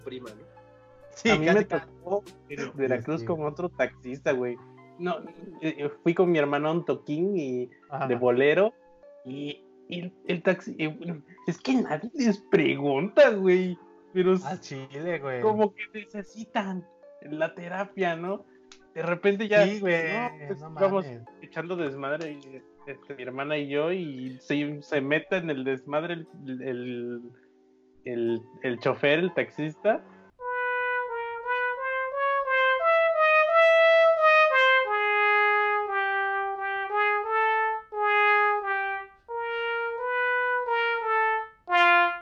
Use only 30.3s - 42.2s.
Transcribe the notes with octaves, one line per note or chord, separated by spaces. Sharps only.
B4
A#4
B4
C5
C#5
C5
E5
D#5
E5
D#5
C5
G#4
G4
G4
G#4
A4
G#4
G4
A#4
B4
A#4
A4
F4